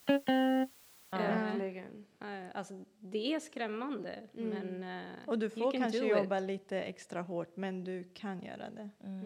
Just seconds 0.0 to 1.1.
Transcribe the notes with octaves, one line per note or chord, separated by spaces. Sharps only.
C#4
C4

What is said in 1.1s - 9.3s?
Verkligen. eh, alltså, det är skrämmande, Mm. men eh, Och du får kanske jobba it. lite extra hårt, men du kan göra det. Mm.